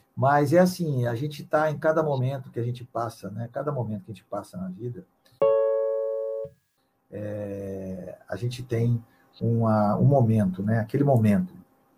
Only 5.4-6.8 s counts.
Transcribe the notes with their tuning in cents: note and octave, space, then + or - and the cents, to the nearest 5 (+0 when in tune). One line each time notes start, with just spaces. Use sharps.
A4 +15 C#5 +0